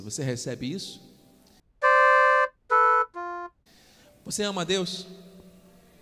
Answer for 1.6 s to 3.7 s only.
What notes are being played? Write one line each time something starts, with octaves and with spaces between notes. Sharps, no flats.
C5 D5
A4 B4
F4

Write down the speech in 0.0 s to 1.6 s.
Você recebe isso?